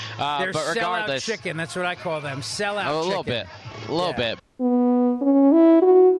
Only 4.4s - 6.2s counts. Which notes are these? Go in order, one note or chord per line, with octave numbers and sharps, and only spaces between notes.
B3
C#4
E4
F#4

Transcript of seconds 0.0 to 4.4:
Uh, They're but sellout regardless, chicken. That's what I call them. Sellout a little chicken. bit, a little Yeah. bit.